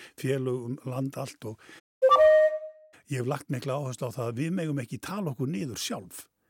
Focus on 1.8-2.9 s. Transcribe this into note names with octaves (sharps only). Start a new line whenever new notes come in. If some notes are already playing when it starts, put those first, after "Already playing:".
C5
D6
D#5